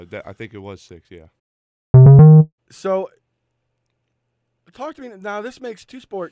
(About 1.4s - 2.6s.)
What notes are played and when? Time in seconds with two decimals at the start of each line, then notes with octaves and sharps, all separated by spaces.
1.94 C3
2.06 C#3
2.19 D#3